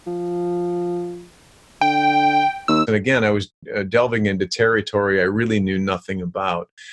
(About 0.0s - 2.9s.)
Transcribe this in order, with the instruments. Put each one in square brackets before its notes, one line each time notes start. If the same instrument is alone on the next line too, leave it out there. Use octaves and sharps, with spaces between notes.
[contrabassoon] F3
[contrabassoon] D3 [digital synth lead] G5
[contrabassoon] D#2 [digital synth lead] E6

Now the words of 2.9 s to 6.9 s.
And again, I was uh, delving into territory I really knew nothing about,